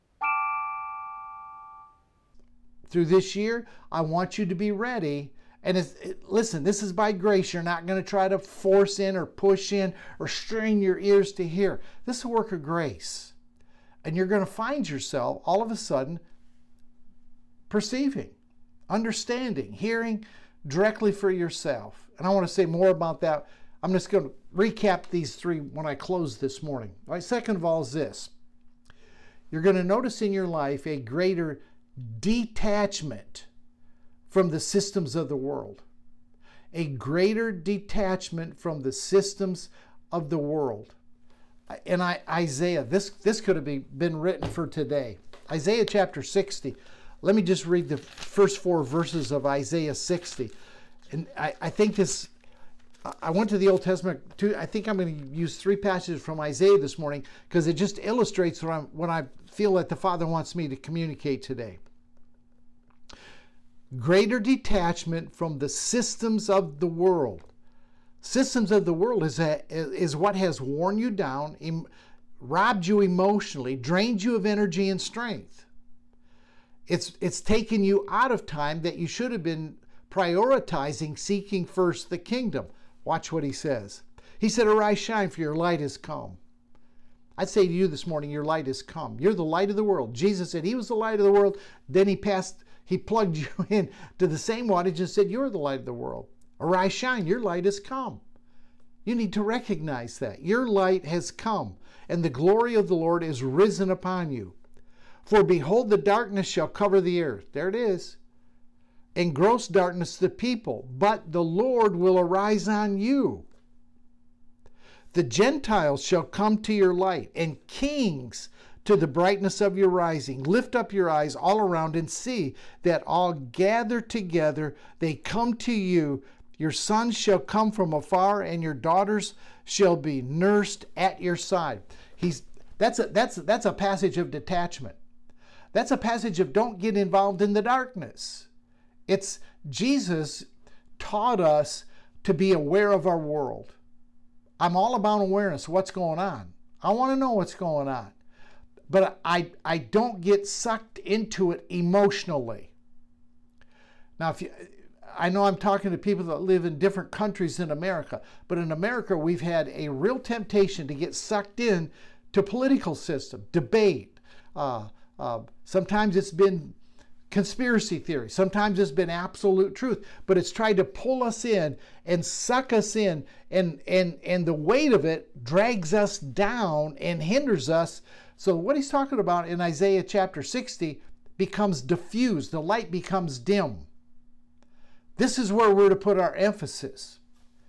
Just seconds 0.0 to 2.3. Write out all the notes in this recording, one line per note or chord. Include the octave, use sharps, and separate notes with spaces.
G5 A5 D6 F6 D7 E7